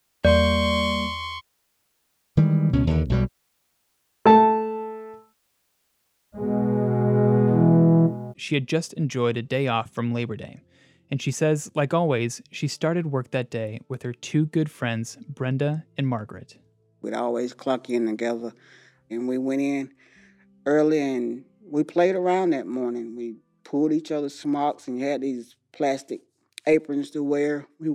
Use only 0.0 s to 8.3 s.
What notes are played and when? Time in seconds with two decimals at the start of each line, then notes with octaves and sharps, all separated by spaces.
0.25 E2 G3 A#3 D5 C6 C#6
2.37 D#3 E3 G3 G#3
2.73 C#2 B2 C#4
2.87 D#2 D3
3.10 B1 B2 G3
4.25 A3 A5
6.35 B2 G#3
7.50 E3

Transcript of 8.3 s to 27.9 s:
she had just enjoyed a day off from Labor Day. And she says, like always, she started work that day with her two good friends, Brenda and Margaret. We'd always clock in together and we went in early and we played around that morning. We pulled each other's smocks and had these plastic aprons to wear. We